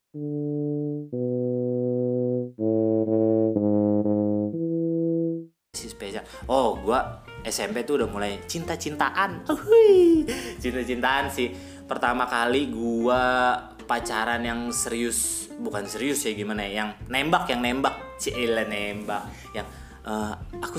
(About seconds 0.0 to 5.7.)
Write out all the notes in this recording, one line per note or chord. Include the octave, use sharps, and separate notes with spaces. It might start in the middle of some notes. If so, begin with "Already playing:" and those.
D3
B2
A2
A2
G#2
G#2
E3